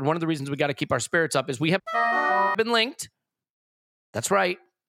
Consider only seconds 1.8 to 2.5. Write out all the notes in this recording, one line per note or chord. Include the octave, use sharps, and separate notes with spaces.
E5
A#3 D#5
D4 F#4
G3